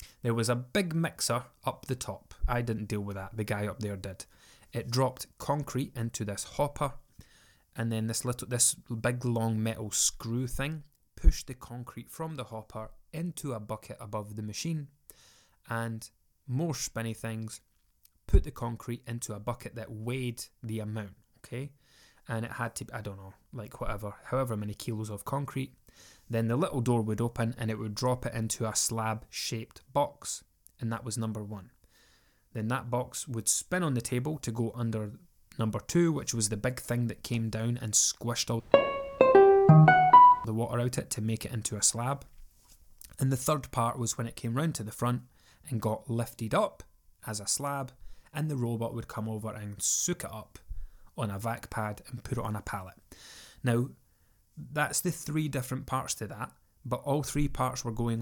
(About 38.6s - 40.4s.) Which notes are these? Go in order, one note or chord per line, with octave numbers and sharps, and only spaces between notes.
C#5
C5
G4
D#3
F#5
B5